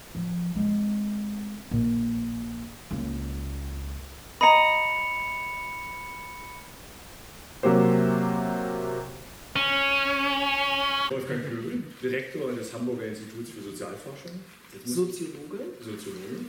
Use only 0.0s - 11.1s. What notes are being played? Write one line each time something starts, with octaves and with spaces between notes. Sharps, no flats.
F3
G#3 C4
A#1
C#2 A#3
D#5 A#5 B5 C#7 F7
C3 F#3 A#3 G4 C5
C#4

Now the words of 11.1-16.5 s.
Wolfgang Köbel, Direktor des Hamburger Instituts für Sozialforschung. Soziologe, Soziologe.